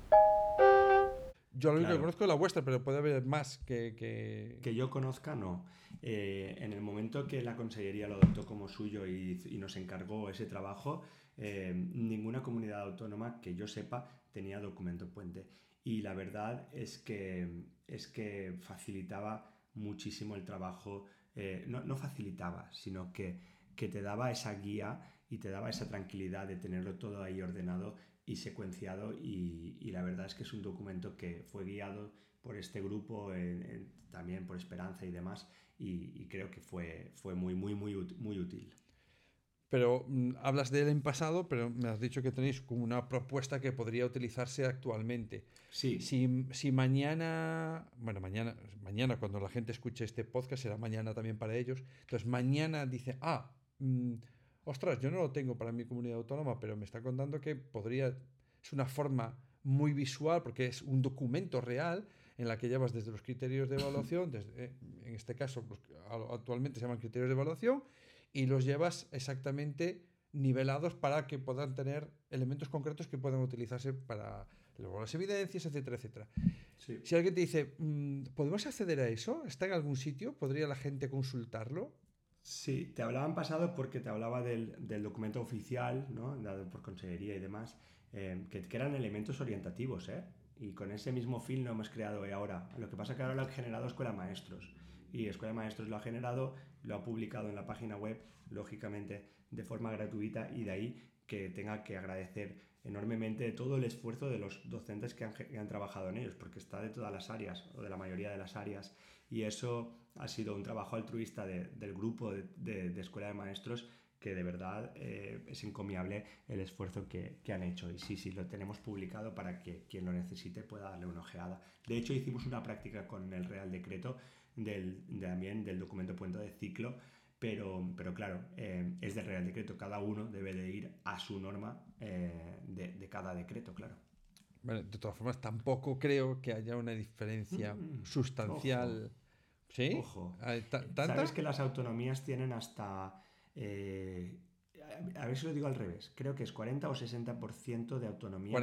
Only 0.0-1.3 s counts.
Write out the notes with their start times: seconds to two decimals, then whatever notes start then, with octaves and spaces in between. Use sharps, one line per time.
0.12 D#5 G#5
0.59 G4 C5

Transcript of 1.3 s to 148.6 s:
yo lo único que conozco es la vuestra, pero puede haber más que... Que, yo conozca, no. Eh, en el momento que la Consellería lo adoptó como suyo y, nos encargó ese trabajo, eh, ninguna comunidad autónoma que yo sepa tenía documento puente. Y la verdad es que, es que facilitaba muchísimo el trabajo, eh, no, no, facilitaba, sino que, que te daba esa guía y te daba esa tranquilidad de tenerlo todo ahí ordenado y secuenciado y, la verdad es que es un documento que fue guiado por este grupo, también por Esperanza y demás, y, creo que fue, fue muy, muy, muy, muy útil. Pero mm, hablas de él en pasado, pero me has dicho que tenéis como una propuesta que podría utilizarse actualmente. Sí. Si, si mañana, bueno, mañana, mañana cuando la gente escuche este podcast, será mañana también para ellos. Entonces mañana dice, ah, mm, ostras, yo no lo tengo para mi comunidad autónoma, pero me está contando que podría, es una forma muy visual porque es un documento real en la que llevas desde los criterios de evaluación, desde, eh, en este caso pues, actualmente se llaman criterios de evaluación, y los llevas exactamente nivelados para que puedan tener elementos concretos que puedan utilizarse para luego las evidencias, etcétera, etcétera. Si alguien te dice, mm, ¿podemos acceder a eso? ¿Está en algún sitio? ¿Podría la gente consultarlo? Sí, te hablaba en pasado porque te hablaba del, documento oficial, ¿no? dado por consejería y demás, eh, que, que, eran elementos orientativos, ¿eh? Y con ese mismo fin lo hemos creado ahora. Lo que pasa es que ahora lo ha generado Escuela Maestros. Y Escuela Maestros lo ha generado, lo ha publicado en la página web, lógicamente, de forma gratuita y de ahí que tenga que agradecer enormemente todo el esfuerzo de los docentes que han, trabajado en ellos, porque está de todas las áreas o de la mayoría de las áreas. Y eso ha sido un trabajo altruista del grupo de, Escuela de Maestros que de verdad eh, es encomiable el esfuerzo que, han hecho. Y sí, sí, lo tenemos publicado para que quien lo necesite pueda darle una ojeada. De hecho, hicimos una práctica con el Real Decreto del, también del documento puente de ciclo, pero, pero claro, eh, es del Real Decreto. Cada uno debe de ir a su norma eh, de, cada decreto, claro. Bueno, de todas formas, tampoco creo que haya una diferencia mm, sustancial. ¿Sí? Ojo. ¿Sabes que las autonomías tienen hasta eh, a ver si lo digo al revés, creo que es 40 o 60% de autonomía